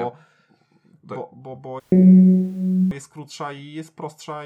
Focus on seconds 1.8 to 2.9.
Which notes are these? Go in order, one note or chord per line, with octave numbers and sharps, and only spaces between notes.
F#3